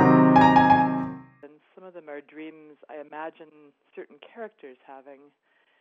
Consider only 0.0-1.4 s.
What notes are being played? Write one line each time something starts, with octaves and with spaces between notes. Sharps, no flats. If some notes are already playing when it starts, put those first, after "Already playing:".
Already playing: C3 D#3 F#3 C4 D#4 A#5
G#5
A#5
G#5
G#5